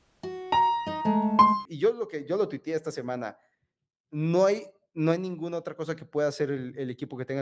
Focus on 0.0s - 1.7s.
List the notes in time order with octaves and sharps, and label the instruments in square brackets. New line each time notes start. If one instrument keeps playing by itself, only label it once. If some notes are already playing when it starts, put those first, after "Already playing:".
[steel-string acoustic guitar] F#4
[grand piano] A#5
[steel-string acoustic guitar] D#4 D#5
G#3 A3
[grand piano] C6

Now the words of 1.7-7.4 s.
Y yo lo que yo lo tuiteé esta semana, no hay, no hay ninguna otra cosa que pueda hacer el, el equipo que tenga